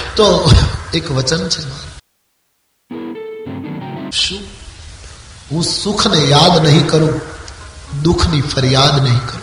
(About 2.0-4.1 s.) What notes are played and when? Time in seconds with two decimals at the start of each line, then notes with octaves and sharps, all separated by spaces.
2.91 B3 E4 G#4 A#4
3.15 A4
3.46 G2 C#3 F#3 A3 C4 D4
3.64 D#3 F#3 A3 B3 D4 D#4
3.81 A2 C#3 F#3 G5 A#5
3.96 G3 C4 D#4 F4 D#5 E5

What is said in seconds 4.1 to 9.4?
શું? હું સુખને યાદ નહીં કરું. દુઃખની ફરિયાદ નહીં કરો.